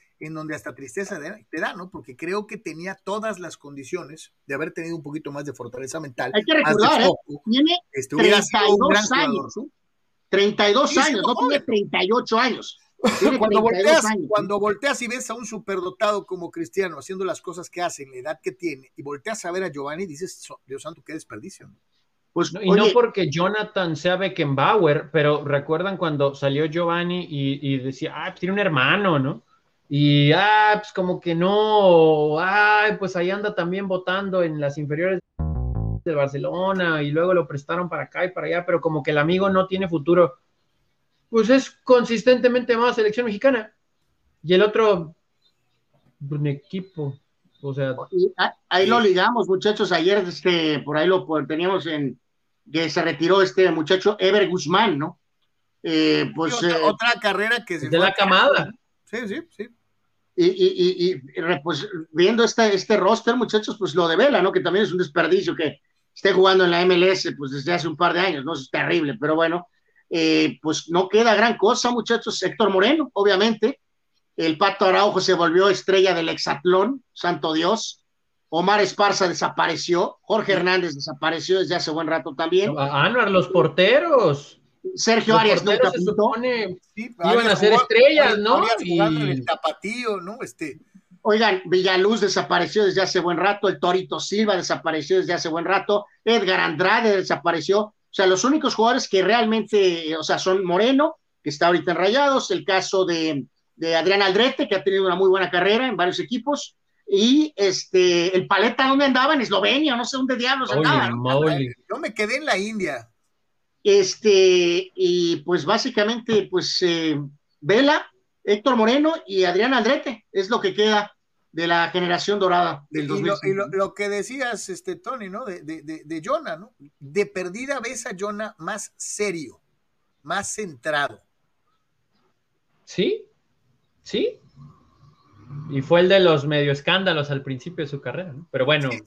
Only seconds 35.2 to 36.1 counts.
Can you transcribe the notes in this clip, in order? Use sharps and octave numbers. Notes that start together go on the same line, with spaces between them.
D#2
B1
A1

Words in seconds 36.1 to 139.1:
del Barcelona y luego lo prestaron para acá y para allá, pero como que el amigo no tiene futuro. Pues es consistentemente más selección mexicana y el otro, un equipo. O sea, ahí lo ligamos, muchachos. Ayer, este, por ahí lo teníamos en que se retiró este muchacho Ever Guzmán, ¿no? Eh, pues eh, otra, carrera que de la camada. Sí, sí, sí. Y, y, y, pues viendo este, este roster, muchachos, pues lo de Vela, ¿no? Que también es un desperdicio que esté jugando en la MLS, pues desde hace un par de años, ¿no? Es terrible, pero bueno, eh, pues no queda gran cosa, muchachos. Héctor Moreno, obviamente, el Pato Araujo se volvió estrella del hexatlón, santo Dios. Omar Esparza desapareció, Jorge Hernández desapareció desde hace buen rato también. Anuar, los porteros. Sergio Arias nunca se supone iban a ser estrellas, ¿no? Y... el tapatío, ¿no? Este. Oigan, Villaluz desapareció desde hace buen rato, el Torito Silva desapareció desde hace buen rato, Edgar Andrade desapareció. O sea, los únicos jugadores que realmente, o sea, son Moreno, que está ahorita en Rayados, el caso de de Adrián Aldrete, que ha tenido una muy buena carrera en varios equipos, y este, el Paleta, ¿dónde andaba? En Eslovenia, no sé dónde diablos andaba. Yo me quedé en la India. Este, y pues básicamente, pues eh, Vela, Héctor Moreno y Adrián Aldrete, es lo que queda de la generación dorada del Y, lo, que decías, este, Tony, ¿no? De, de, de, Jonah, ¿no? De perdida ves a Jonah más serio, más centrado. Sí, Sí. Y fue el de los medio escándalos al principio de su carrera, ¿no? Pero bueno.